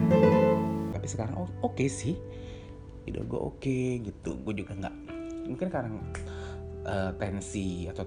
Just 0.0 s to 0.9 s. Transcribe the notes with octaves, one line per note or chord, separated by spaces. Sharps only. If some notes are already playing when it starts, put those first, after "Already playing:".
Already playing: F#2 E3 A3
A4 C5
B4
A4 C5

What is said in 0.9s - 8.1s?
Tapi sekarang oke okay sih. Tidur gue oke okay, gitu. Gue juga nggak mungkin karena uh, tensi atau